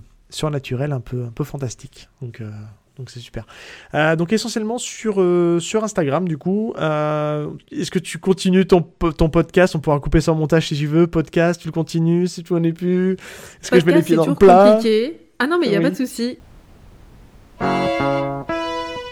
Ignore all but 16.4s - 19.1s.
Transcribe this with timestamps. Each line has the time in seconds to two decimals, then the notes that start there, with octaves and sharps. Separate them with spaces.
17.61 C#3 F#3 A#3 E4 C#5 F5
18.00 C#3
18.49 E4 B4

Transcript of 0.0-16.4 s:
surnaturel un peu, un peu fantastique. Donc. Donc c'est super. Euh, donc essentiellement sur, euh, sur Instagram du coup. Euh, Est-ce que tu continues ton, ton podcast? On pourra couper ça en montage si tu veux. Podcast, tu le continues si tu n'en es plus? Est-ce que je mets les pieds c'est dans le toujours plat? compliqué. Ah non, mais il n'y a Oui. pas de souci.